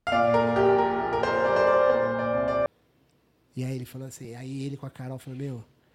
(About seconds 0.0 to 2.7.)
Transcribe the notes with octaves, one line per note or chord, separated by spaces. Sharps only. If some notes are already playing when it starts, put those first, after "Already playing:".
F5
A#2 D5
A#4
A#1 G4
A#4
A#1
A#4
C5
G3 D5
C5
D5
A#2 C5
D5
C2
D5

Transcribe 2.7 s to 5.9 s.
E aí ele falou assim, aí ele com a Carol falou, meu,